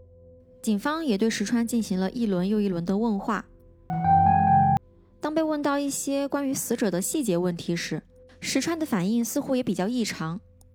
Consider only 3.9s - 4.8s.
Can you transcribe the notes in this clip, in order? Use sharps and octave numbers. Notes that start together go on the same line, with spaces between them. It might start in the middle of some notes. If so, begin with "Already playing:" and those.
Already playing: E3 F#5
F#2 G5
G#3 G#5
C#3 G5